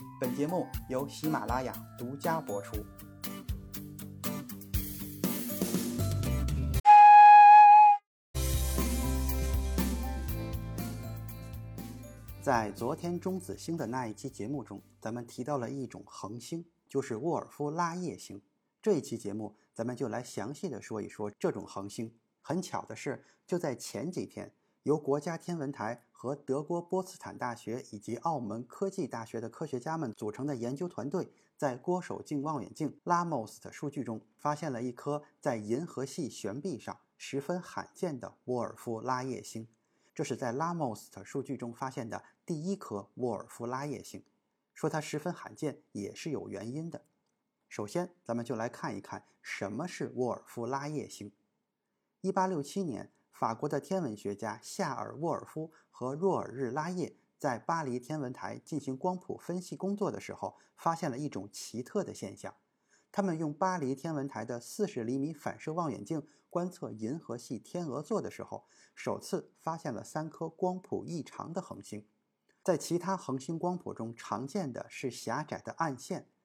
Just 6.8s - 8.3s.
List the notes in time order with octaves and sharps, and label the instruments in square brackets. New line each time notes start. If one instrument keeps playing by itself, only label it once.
[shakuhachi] G#5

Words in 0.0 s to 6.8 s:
本节目由喜马拉雅独家播出。